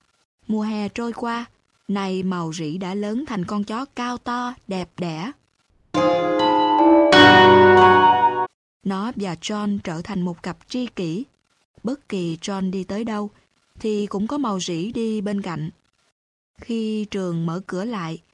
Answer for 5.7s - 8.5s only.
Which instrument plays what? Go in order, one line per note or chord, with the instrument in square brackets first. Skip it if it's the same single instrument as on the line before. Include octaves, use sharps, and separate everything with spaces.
[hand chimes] D#4 C5 [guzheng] F4 G#4
[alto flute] A5 [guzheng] B5
[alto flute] E4 [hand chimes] D5 G#5
[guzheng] G2 B2 [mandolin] F#4 [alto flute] A#5
[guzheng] F#5 G#5 [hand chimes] C#6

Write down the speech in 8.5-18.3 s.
Nó và John trở thành một cặp tri kỷ. Bất kỳ John đi tới đâu, thì cũng có màu rỉ đi bên cạnh. Khi trường mở cửa lại,